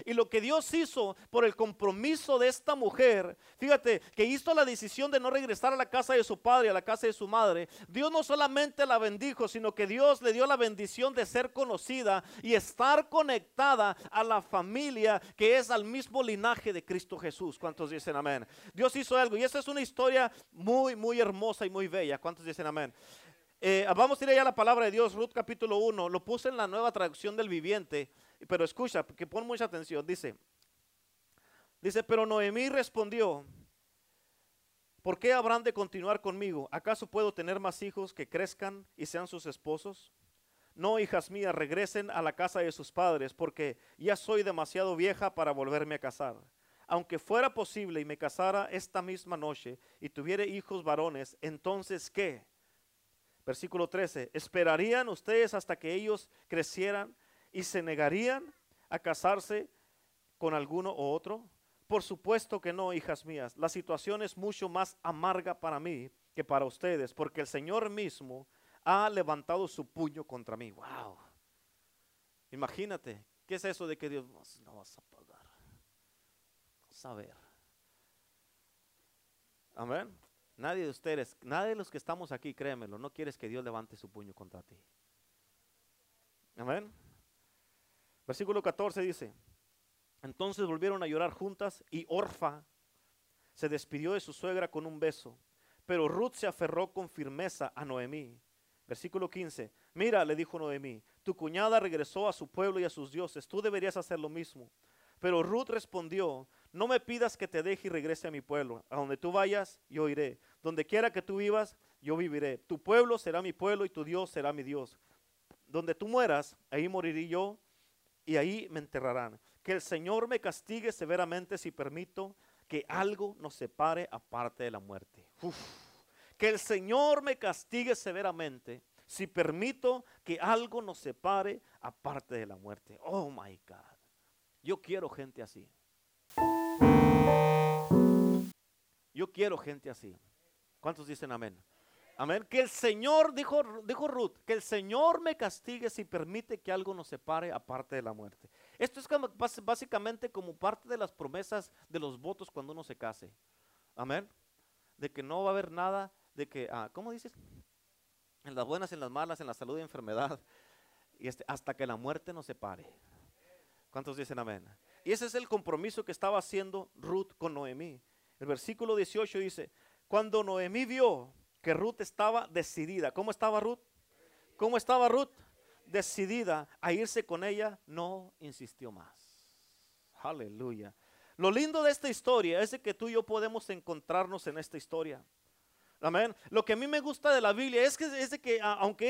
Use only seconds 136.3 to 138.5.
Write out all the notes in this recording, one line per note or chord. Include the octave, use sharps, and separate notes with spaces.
E4 A5
F#1 D2 D#3 B3
C5 D5 A5
F#3 G#3 B3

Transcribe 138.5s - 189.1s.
Yo quiero gente así. ¿Cuántos dicen amén? Amén. Que el Señor, dijo, dijo Ruth, que el Señor me castigue si permite que algo nos separe aparte de la muerte. Esto es básicamente como parte de las promesas de los votos cuando uno se case. Amén. De que no va a haber nada, de que, ah, ¿cómo dices? En las buenas, en las malas, en la salud y enfermedad. Y este, hasta que la muerte nos separe. ¿Cuántos dicen amén? Y ese es el compromiso que estaba haciendo Ruth con Noemí. El versículo 18 dice, cuando Noemí vio que Ruth estaba decidida, ¿cómo estaba Ruth? ¿Cómo estaba Ruth? Decidida a irse con ella, no insistió más. Aleluya. Lo lindo de esta historia es de que tú y yo podemos encontrarnos en esta historia. Amén. Lo que a mí me gusta de la Biblia es que, es de que aunque